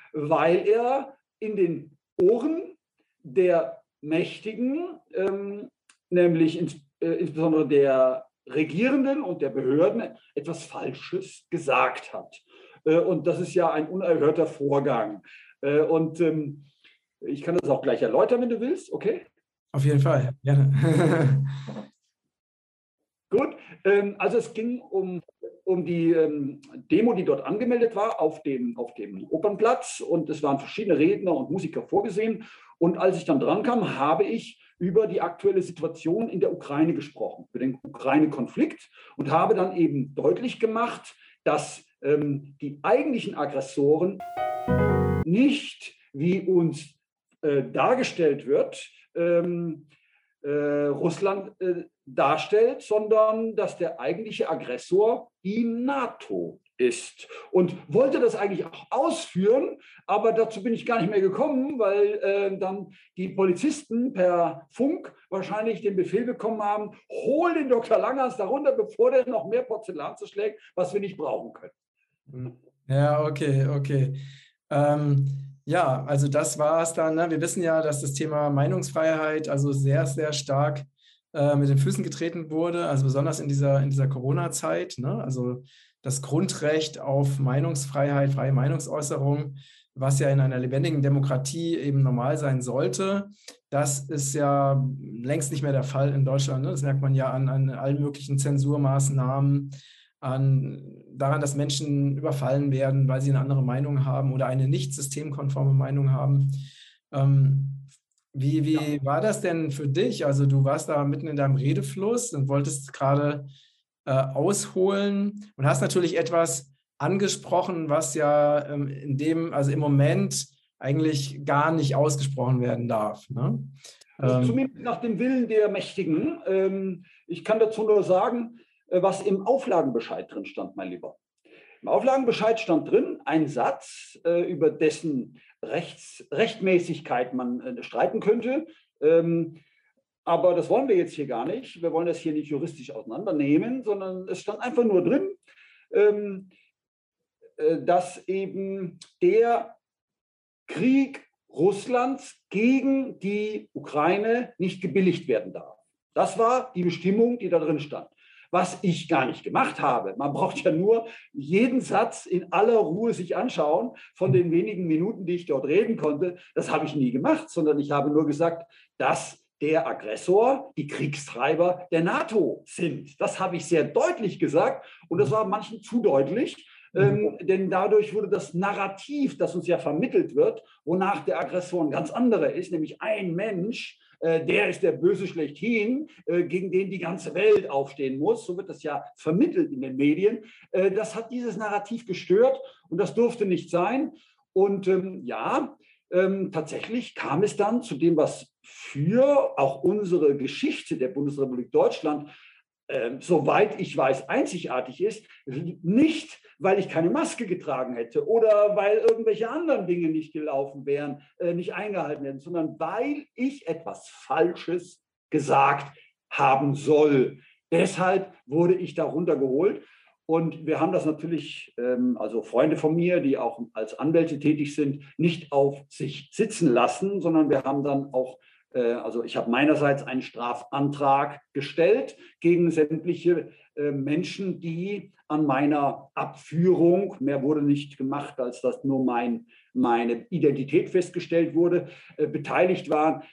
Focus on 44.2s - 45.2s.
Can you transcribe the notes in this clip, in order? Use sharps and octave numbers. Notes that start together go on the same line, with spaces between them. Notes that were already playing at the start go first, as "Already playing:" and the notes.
Already playing: F5
D#5 F#5
F2 C#3 F#3 B3 B4 D#5
G#4 B4
F#4 A#4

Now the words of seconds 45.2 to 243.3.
nicht, wie uns dargestellt wird, ähm, äh, Russland äh, darstellt, sondern dass der eigentliche Aggressor die NATO ist. Und wollte das eigentlich auch ausführen, aber dazu bin ich gar nicht mehr gekommen, weil äh, dann die Polizisten per Funk wahrscheinlich den Befehl bekommen haben, hol den Dr. Langers darunter, bevor der noch mehr Porzellan zerschlägt, was wir nicht brauchen können. Ja, okay, okay. Ähm, ja, also das war es dann. Ne? Wir wissen ja, dass das Thema Meinungsfreiheit also sehr, sehr stark äh, mit den Füßen getreten wurde, also besonders in dieser, in dieser Corona-Zeit. Ne? Also das Grundrecht auf Meinungsfreiheit, freie Meinungsäußerung was ja in einer lebendigen Demokratie eben normal sein sollte. Das ist ja längst nicht mehr der Fall in Deutschland. Ne? Das merkt man ja an, an allen möglichen Zensurmaßnahmen, an daran, dass Menschen überfallen werden, weil sie eine andere Meinung haben oder eine nicht systemkonforme Meinung haben. Ähm, wie wie ja. war das denn für dich? Also du warst da mitten in deinem Redefluss und wolltest gerade äh, ausholen und hast natürlich etwas angesprochen, was ja ähm, in dem, also im Moment eigentlich gar nicht ausgesprochen werden darf. Ne? Also zumindest nach dem Willen der Mächtigen. Ähm, ich kann dazu nur sagen, was im Auflagenbescheid drin stand, mein Lieber. Im Auflagenbescheid stand drin ein Satz, äh, über dessen Rechts, Rechtmäßigkeit man äh, streiten könnte. Ähm, aber das wollen wir jetzt hier gar nicht. Wir wollen das hier nicht juristisch auseinandernehmen, sondern es stand einfach nur drin, ähm, dass eben der Krieg Russlands gegen die Ukraine nicht gebilligt werden darf. Das war die Bestimmung, die da drin stand was ich gar nicht gemacht habe. Man braucht ja nur jeden Satz in aller Ruhe sich anschauen von den wenigen Minuten, die ich dort reden konnte. Das habe ich nie gemacht, sondern ich habe nur gesagt, dass der Aggressor, die Kriegstreiber der NATO sind. Das habe ich sehr deutlich gesagt und das war manchen zu deutlich. Ähm, denn dadurch wurde das Narrativ, das uns ja vermittelt wird, wonach der Aggressor ein ganz anderer ist, nämlich ein Mensch, äh, der ist der Böse schlechthin, äh, gegen den die ganze Welt aufstehen muss. So wird das ja vermittelt in den Medien. Äh, das hat dieses Narrativ gestört und das durfte nicht sein. Und ähm, ja, ähm, tatsächlich kam es dann zu dem, was für auch unsere Geschichte der Bundesrepublik Deutschland ähm, soweit ich weiß, einzigartig ist, nicht, weil ich keine Maske getragen hätte oder weil irgendwelche anderen Dinge nicht gelaufen wären, äh, nicht eingehalten werden, sondern weil ich etwas Falsches gesagt haben soll. Deshalb wurde ich da runtergeholt. Und wir haben das natürlich, ähm, also Freunde von mir, die auch als Anwälte tätig sind, nicht auf sich sitzen lassen, sondern wir haben dann auch also ich habe meinerseits einen Strafantrag gestellt gegen sämtliche äh, Menschen, die an meiner Abführung, mehr wurde nicht gemacht, als dass nur mein, meine Identität festgestellt wurde, äh, beteiligt waren,